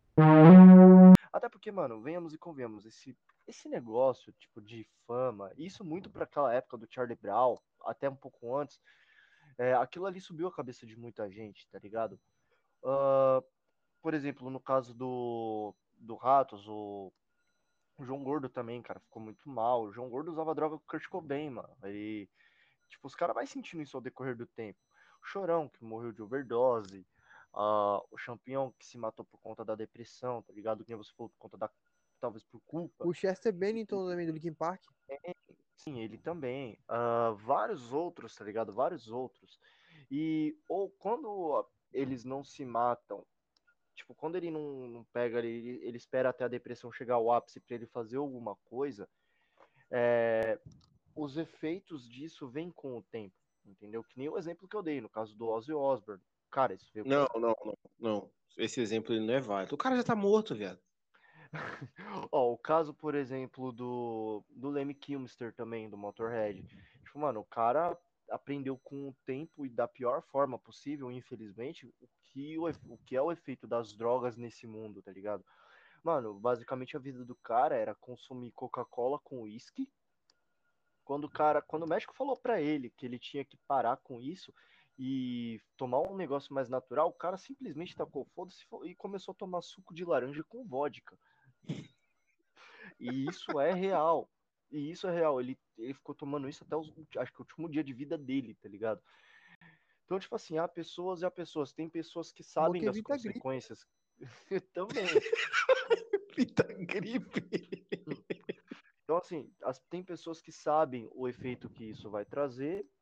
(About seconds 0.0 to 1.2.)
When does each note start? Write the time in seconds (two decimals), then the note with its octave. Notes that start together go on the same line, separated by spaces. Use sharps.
0.18 D#3
0.45 E3
0.49 F#3